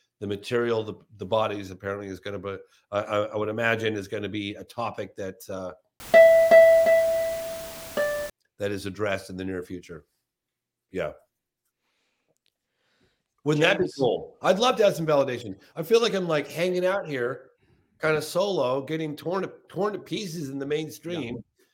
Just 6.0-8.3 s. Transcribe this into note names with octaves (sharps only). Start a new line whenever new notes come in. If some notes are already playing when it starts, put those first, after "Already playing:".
E5
E5
E5
D5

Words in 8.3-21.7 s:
that is addressed in the near future. Yeah. Wouldn't that be cool? I'd love to have some validation. I feel like I'm like hanging out here kind of solo, getting torn to, torn to pieces in the mainstream.